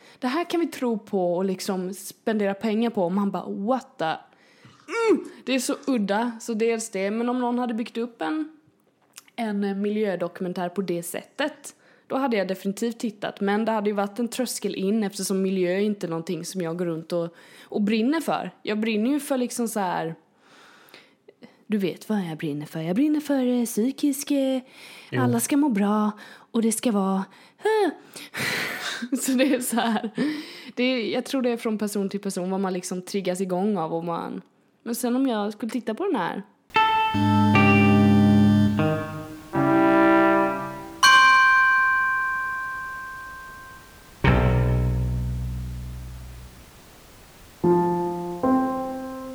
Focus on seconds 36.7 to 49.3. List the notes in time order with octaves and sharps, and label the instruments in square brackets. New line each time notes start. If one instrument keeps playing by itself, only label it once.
[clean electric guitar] A4
[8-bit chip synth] G#2 G#3 D4
[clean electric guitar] C#2 G4
D#3
[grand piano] C#3 [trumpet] G3 [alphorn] E4
[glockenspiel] C6 C#6 G6 D7
[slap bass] B1 C3
[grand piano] F3
C4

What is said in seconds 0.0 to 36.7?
det här kan vi tro på och liksom spendera pengar på och man bara what the mm! Det är så udda, så dels det. Men om någon hade byggt upp en, en eh, miljödokumentär på det sättet då hade jag definitivt tittat. Men det hade ju varit en tröskel in eftersom miljö är inte någonting som jag går runt och, och brinner för. Jag brinner ju för liksom så här. Du vet vad jag brinner för. Jag brinner för eh, psykisk... Eh, alla ska må bra och det ska vara... så det är så här. Det är, jag tror det är från person till person vad man liksom triggas igång av och man... Men sen om jag skulle titta på den här